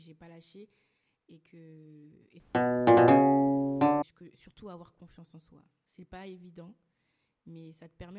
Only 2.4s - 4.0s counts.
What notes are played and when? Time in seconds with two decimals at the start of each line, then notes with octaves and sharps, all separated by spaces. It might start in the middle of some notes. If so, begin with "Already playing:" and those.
2.55 B2
2.87 A#2
2.97 B2
3.08 C#3
3.81 D3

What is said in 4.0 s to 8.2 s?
que surtout avoir confiance en soi. C'est pas évident, mais ça te permet